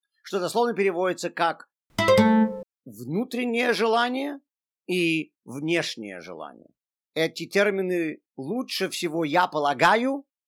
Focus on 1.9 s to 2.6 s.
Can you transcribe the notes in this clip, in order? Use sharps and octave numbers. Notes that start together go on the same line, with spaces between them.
E4
C5
A3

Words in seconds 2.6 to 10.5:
внутреннее желание и внешнее желание. Эти термины лучше всего, я полагаю,